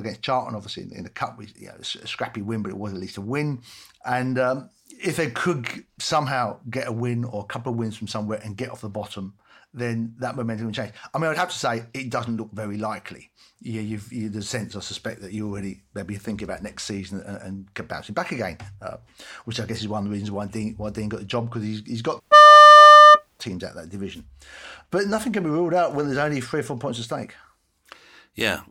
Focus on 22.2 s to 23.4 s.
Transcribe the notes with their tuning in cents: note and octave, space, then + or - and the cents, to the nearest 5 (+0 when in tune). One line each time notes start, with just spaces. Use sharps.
D5 +35